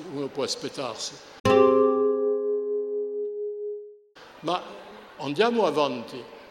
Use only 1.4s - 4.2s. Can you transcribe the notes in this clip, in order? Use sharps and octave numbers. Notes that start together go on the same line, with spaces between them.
C4 G4 G#4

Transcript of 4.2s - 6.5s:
ma andiamo avanti.